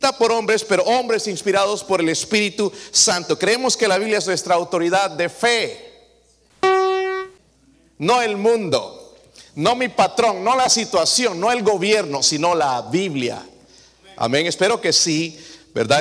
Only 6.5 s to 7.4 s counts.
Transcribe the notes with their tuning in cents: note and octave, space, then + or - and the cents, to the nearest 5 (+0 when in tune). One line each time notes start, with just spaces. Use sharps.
F#4 +40